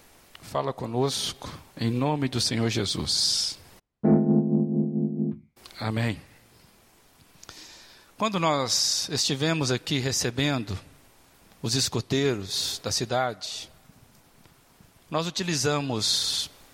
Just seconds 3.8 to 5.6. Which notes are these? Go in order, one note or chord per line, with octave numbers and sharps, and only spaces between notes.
D#3 G#3 A3 C4 F4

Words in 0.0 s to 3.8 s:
Fala conosco, em nome do Senhor Jesus.